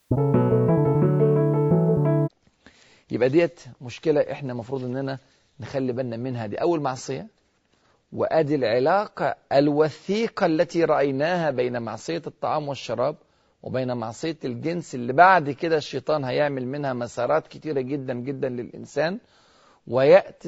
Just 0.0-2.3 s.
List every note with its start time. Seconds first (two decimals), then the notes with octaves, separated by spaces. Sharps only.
0.11 B2
0.17 C#3 A4
0.34 B2 F#3
0.51 B2 A3
0.68 E3 E4
0.77 D3
0.85 C#3 A4
0.95 D3
1.02 F#3
1.20 A3
1.36 E4
1.54 A4
1.71 E3 F#3
1.88 A3
1.97 D3
2.05 E4